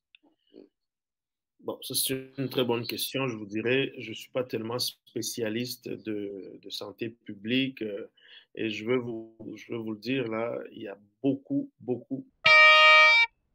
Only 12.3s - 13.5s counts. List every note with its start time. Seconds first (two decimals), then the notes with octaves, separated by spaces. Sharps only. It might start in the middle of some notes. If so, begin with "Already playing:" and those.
12.47 A#4 D#5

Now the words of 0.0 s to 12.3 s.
Bon, ça c'est une très bonne question. Je vous dirais, je ne suis pas tellement spécialiste de, santé publique euh, et je veux, vous, je veux vous le dire là, il y a beaucoup, beaucoup,